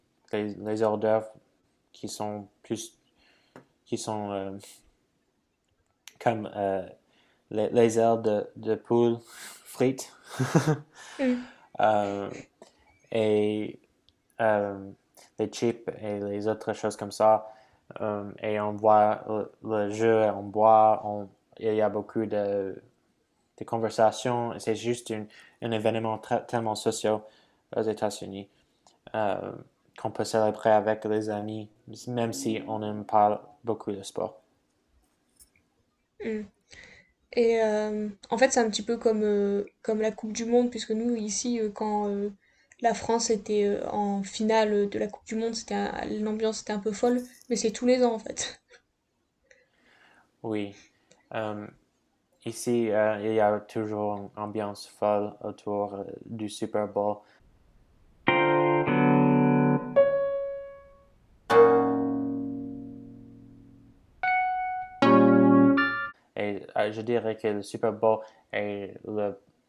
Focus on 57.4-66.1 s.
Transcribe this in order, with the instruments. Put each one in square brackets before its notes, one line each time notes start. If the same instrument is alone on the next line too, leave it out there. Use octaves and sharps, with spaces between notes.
[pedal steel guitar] D3 F4 C5 G5 A#5
D3 F#3 B3
[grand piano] C#5
[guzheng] F#2 A#2 C#4 D#4 F#4 F5
[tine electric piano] F#5 C#7
[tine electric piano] A#2 G3 [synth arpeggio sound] C#4
[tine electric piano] D6 F6 A6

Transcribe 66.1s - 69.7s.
Et euh, je dirais que le Super Bowl est